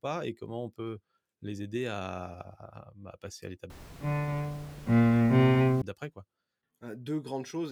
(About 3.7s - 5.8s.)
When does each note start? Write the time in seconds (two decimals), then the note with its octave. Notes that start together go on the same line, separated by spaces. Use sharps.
4.03 D3
4.88 A#2
5.30 C3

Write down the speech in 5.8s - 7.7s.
d'après quoi? Deux grandes choses.